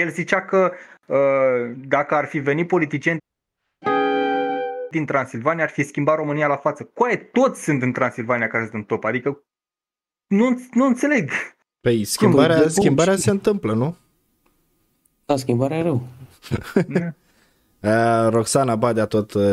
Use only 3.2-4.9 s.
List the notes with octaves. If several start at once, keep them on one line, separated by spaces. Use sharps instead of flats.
C#4 G#4 B4 G5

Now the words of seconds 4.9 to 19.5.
din Transilvania, ar fi schimbat România la față. Coaie, toți sunt în Transilvania care sunt în top, adică nu, nu înțeleg. Păi schimbarea, de bun, schimbarea știi. se întâmplă, nu? da, schimbarea e rău. Uh, Roxana Badea tot uh,